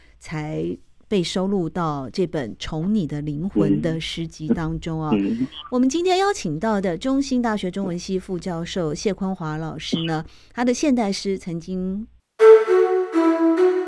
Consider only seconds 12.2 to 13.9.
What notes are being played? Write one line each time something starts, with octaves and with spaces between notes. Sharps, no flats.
A4
F#4
E4
F#4